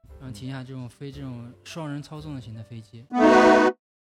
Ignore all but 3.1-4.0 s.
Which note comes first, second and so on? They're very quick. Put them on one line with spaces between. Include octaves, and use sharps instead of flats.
B3 A3 D#4 F#4 B4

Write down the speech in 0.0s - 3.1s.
让你体验一下这种飞这种双人操纵型的飞机。